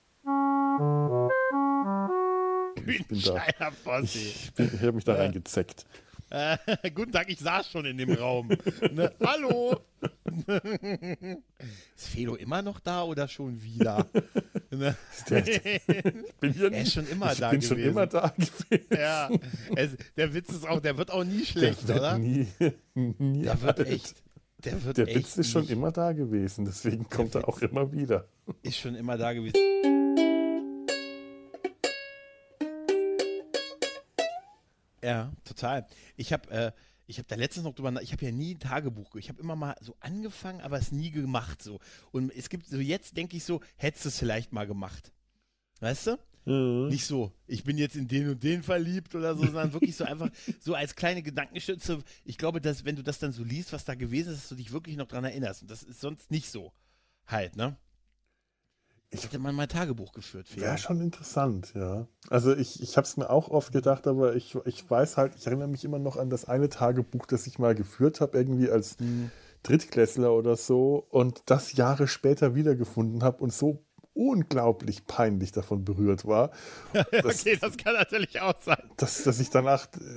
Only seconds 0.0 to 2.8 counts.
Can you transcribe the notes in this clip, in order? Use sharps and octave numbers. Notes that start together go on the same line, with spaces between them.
C#4
D3
B2
C5
C#4
G3
F#4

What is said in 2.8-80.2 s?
Ich bin da. Posse. Ich, bin- ich habe mich da reingezeckt. Äh, guten Tag, ich saß schon in dem Raum. ne? Hallo! ist Felo immer noch da oder schon wieder? ne? Der, ich bin hier Er ist schon immer ich da bin schon gewesen. immer da gewesen. Ja, es, der Witz ist auch, der wird auch nie schlecht, der oder? nie, nie Der wird alt. echt. Der wird Der Witz ist schon nicht- immer da gewesen, deswegen kommt er auch immer wieder. ist schon immer da gewesen. Ja, total. Ich habe äh, ich habe da letztens noch drüber, nach- ich habe ja nie ein Tagebuch, ge- ich habe immer mal so angefangen, aber es nie gemacht so. Und es gibt so jetzt denke ich so, hättest du es vielleicht mal gemacht. Weißt du? Nicht so, ich bin jetzt in den und den verliebt oder so, sondern wirklich so einfach so als kleine Gedankenstütze. Ich glaube, dass wenn du das dann so liest, was da gewesen ist, dass du dich wirklich noch dran erinnerst. Und das ist sonst nicht so. Halt, ne? Ich hätte mal mein Tagebuch geführt. Felo. Wäre schon interessant, ja. Also ich, ich habe es mir auch oft gedacht, aber ich, ich weiß halt, ich erinnere mich immer noch an das eine Tagebuch, das ich mal geführt habe, irgendwie als Drittklässler oder so und das Jahre später wiedergefunden habe und so unglaublich peinlich davon berührt war, dass, okay, das kann natürlich auch sein. dass, dass ich danach,